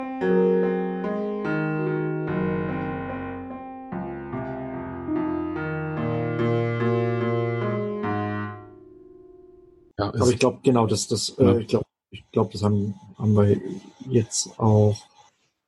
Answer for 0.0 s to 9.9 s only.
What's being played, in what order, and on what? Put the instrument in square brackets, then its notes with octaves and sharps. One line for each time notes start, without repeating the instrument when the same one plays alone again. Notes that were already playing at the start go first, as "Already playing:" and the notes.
Already playing: [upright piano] C4
[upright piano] F#3 [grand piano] A#4
[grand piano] G#4
A#4
[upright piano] C4
G#3
D#3
[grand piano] F#4
[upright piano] D#3 [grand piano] G#4
[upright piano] F#1
C4
C4
C4
C#2
C3
F2
[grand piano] D#4
[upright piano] F2 [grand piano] F4
[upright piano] D#3
[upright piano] A#2 [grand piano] F4
[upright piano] A#2
[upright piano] A#2 [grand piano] F#4
[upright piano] A#2
G#3
G#2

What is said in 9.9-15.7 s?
Ja, Aber ich glaube, genau, das, das, äh, ja. äh, ich glaube, ich glaube, das haben, haben wir jetzt auch.